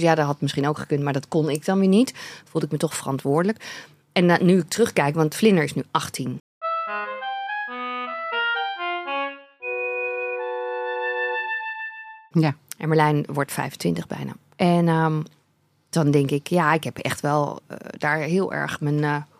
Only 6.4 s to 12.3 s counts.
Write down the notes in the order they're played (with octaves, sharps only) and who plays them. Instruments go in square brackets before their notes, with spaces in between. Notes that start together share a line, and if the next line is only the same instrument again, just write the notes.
[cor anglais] E5
G#3
C5
G5
G#5
B3
E5
A#4
G5
F4
C#4
[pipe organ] F#4 B4 [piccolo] D#7
[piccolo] A5